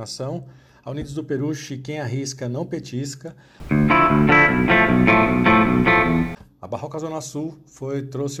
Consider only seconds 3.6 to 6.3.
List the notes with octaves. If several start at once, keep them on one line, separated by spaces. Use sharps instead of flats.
D2
D3 F3 A3 E4
D2
D3 F3 A3 E4
B1
A2 F3 A3
B1
A2 F3 A3
B1
A2 F3 A3
B1
A2 F3 A3
E2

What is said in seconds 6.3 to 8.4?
A Barroca Zona Sul foi, trouxe